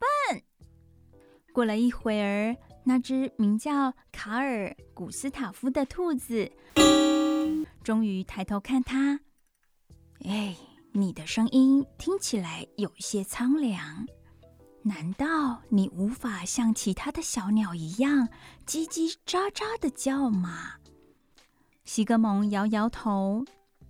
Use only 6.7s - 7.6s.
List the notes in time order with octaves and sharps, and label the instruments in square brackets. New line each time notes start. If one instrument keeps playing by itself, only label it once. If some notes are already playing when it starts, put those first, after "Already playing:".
[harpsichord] C#4 G4 [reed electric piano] D#4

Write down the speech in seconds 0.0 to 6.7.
笨！”过了一会儿，那只名叫卡尔古斯塔夫的兔子